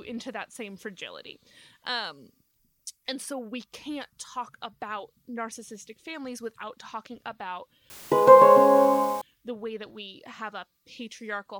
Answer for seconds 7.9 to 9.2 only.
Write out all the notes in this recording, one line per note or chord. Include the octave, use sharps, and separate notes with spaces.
G#3 B4
G#3 C5
G#3 C#5
C#4